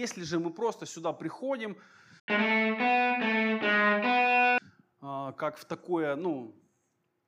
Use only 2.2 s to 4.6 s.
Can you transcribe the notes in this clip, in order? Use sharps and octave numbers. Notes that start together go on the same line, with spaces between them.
G#3
A3
B3
A3
G#3
B3